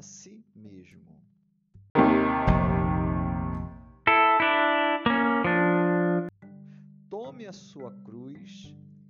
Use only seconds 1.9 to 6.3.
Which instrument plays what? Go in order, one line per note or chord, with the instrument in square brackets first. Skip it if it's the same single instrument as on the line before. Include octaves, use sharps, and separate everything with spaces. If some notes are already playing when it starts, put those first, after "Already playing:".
[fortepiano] D#2 C3 D#3
[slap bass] F1 A#1
[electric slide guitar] E4 A4
D4 E4
A#3 C#4
F3 D4